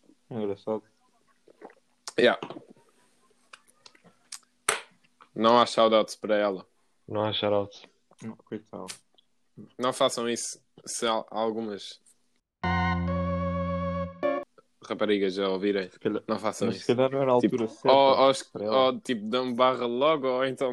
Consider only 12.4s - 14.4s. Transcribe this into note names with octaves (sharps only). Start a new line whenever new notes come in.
F2 F#5 A#5 C6
C#5
C#4 F4 C#5 D5